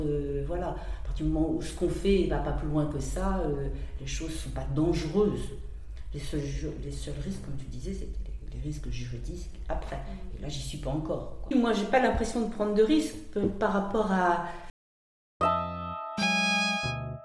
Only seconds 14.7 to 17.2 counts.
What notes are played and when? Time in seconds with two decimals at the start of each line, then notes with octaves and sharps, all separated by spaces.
15.41 F2 D#5 E5 A5
16.18 F#3 G#3 G#5
16.83 D2 B2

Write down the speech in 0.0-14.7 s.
Euh, voilà du moment où ce qu'on fait ne va pas plus loin que ça, euh, les choses ne sont pas dangereuses. Les seuls, les seuls risques, comme tu disais, c'est les, les, risques juridiques après. Et là, j'y suis pas encore. Quoi. Moi, j'ai pas l'impression de prendre de risques par rapport à,